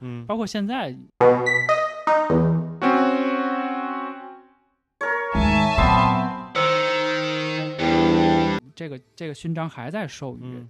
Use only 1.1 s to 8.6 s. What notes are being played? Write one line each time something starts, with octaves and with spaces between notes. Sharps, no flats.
B2
B6
D#5
D#4
E2
C4 C#4 F#4
A#4 C#5
D#2 G#2 E5 G#5 A5
A#2 F#3 B3 C4 C6
D#3 C5 E6 C#7
E2 G2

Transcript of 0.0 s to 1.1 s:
嗯。包括现在